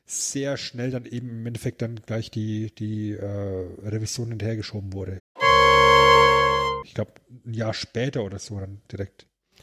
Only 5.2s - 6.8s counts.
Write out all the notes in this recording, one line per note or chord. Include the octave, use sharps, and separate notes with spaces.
C#2 A#4 C5 C#5 C6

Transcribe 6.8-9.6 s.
Ich glaube, ein Jahr später oder so dann direkt.